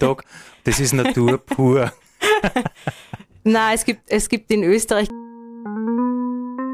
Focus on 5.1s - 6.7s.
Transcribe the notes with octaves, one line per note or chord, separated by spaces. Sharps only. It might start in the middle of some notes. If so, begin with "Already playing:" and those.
Already playing: A#3
G#3
A3
A#3
B3
C4